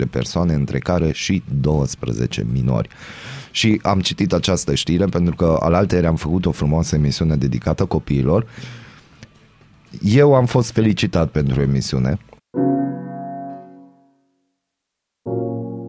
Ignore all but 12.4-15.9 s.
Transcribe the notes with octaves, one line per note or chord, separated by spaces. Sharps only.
C#3 F#3 B3
A#2 F#3 A#3 C#4